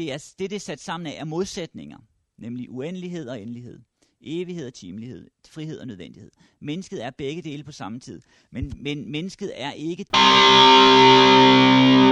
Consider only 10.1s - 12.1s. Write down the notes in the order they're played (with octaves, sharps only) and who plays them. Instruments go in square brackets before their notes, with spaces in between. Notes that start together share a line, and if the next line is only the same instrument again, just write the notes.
[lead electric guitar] C3 G3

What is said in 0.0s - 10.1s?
det, er, det, det er sat sammen af, er modsætninger. Nemlig uendelighed og endelighed. Evighed og timelighed. Frihed og nødvendighed. Mennesket er begge dele på samme tid. Men, men mennesket er ikke